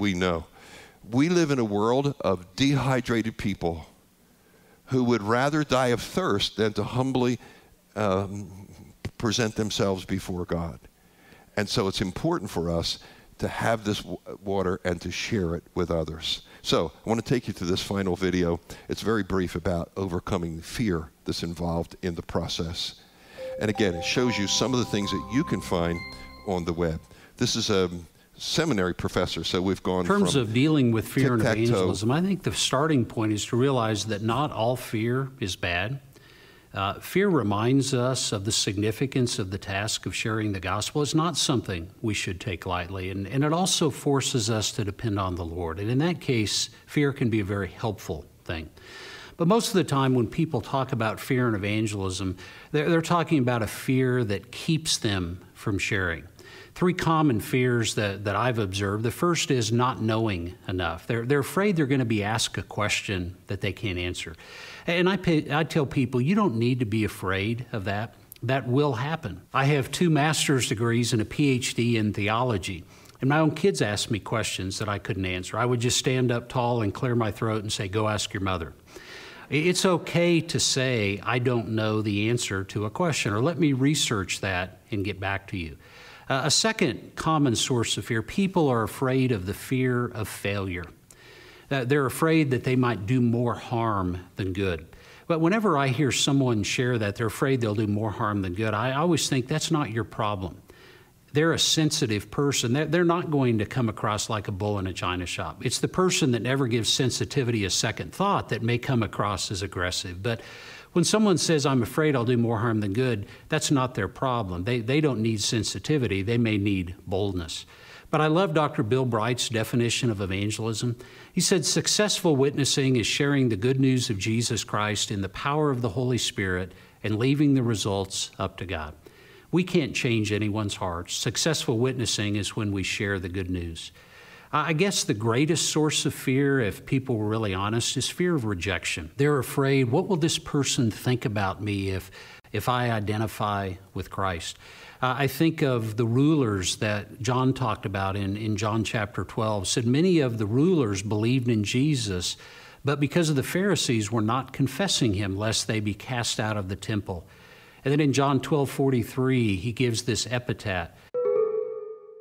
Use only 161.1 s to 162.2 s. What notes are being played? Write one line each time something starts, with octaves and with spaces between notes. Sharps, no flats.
B4
G#4
A4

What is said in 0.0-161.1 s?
we know. We live in a world of dehydrated people who would rather die of thirst than to humbly um, present themselves before God. And so it's important for us to have this water and to share it with others. So I want to take you to this final video. It's very brief about overcoming fear that's involved in the process. And again, it shows you some of the things that you can find on the web. This is a seminary professor, so we've gone through. In terms of dealing with fear and evangelism, I think the starting point is to realize that not all fear is bad. Uh, fear reminds us of the significance of the task of sharing the gospel. It's not something we should take lightly, and, and it also forces us to depend on the Lord. And in that case, fear can be a very helpful thing. But most of the time, when people talk about fear and evangelism, they're, they're talking about a fear that keeps them from sharing. Three common fears that, that I've observed. The first is not knowing enough. They're, they're afraid they're going to be asked a question that they can't answer. And I, pay, I tell people, you don't need to be afraid of that. That will happen. I have two master's degrees and a PhD in theology. And my own kids asked me questions that I couldn't answer. I would just stand up tall and clear my throat and say, Go ask your mother. It's okay to say, I don't know the answer to a question, or let me research that and get back to you. Uh, a second common source of fear people are afraid of the fear of failure. Uh, they're afraid that they might do more harm than good. But whenever I hear someone share that they're afraid they'll do more harm than good, I always think that's not your problem. They're a sensitive person. They're, they're not going to come across like a bull in a china shop. It's the person that never gives sensitivity a second thought that may come across as aggressive. But when someone says, I'm afraid I'll do more harm than good, that's not their problem. They, they don't need sensitivity, they may need boldness. But I love Dr. Bill Bright's definition of evangelism. He said, Successful witnessing is sharing the good news of Jesus Christ in the power of the Holy Spirit and leaving the results up to God. We can't change anyone's hearts. Successful witnessing is when we share the good news. I guess the greatest source of fear, if people were really honest, is fear of rejection. They're afraid, what will this person think about me if, if I identify with Christ? Uh, I think of the rulers that John talked about in, in John chapter 12. Said many of the rulers believed in Jesus, but because of the Pharisees were not confessing him, lest they be cast out of the temple. And then in John 12 43, he gives this epitaph